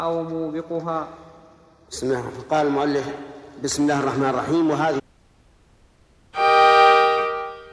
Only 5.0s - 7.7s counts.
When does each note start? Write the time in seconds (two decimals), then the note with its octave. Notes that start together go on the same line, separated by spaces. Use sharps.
6.36 G4 A#4 D#5 G5